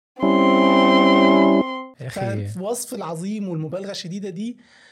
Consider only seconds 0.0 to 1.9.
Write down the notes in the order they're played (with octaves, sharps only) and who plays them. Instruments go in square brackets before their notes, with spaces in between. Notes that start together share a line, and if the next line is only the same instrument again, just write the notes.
[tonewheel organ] G3 C#4 E4 [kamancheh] C4 C6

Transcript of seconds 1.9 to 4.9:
يا أخي. ففي وصف العظيم والمبالغة الشديدة دي